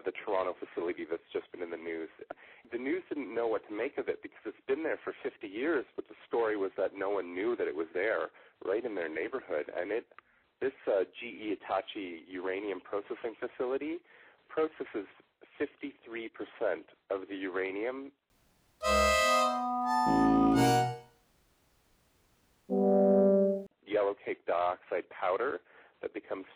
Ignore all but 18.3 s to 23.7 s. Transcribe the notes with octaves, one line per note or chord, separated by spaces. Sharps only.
C#2 C5 D#5 E5
B3
A5
A1
B2 A#3 F#5
G3 G#3 B3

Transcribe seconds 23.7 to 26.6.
yellow cake dioxide powder that becomes